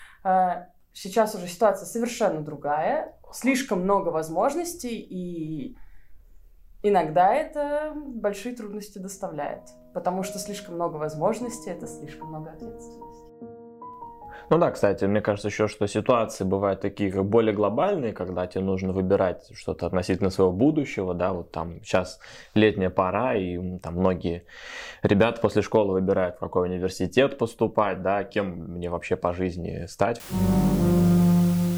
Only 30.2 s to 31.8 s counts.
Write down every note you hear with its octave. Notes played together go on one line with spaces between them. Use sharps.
G1 G2 F#3
F3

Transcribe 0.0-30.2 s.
Э, сейчас уже ситуация совершенно другая, слишком много возможностей, и иногда это большие трудности доставляет, потому что слишком много возможностей, это слишком много ответственности. Ну да, кстати, мне кажется еще, что ситуации бывают такие как более глобальные, когда тебе нужно выбирать что-то относительно своего будущего, да, вот там сейчас летняя пора, и там многие ребята после школы выбирают, в какой университет поступать, да, кем мне вообще по жизни стать,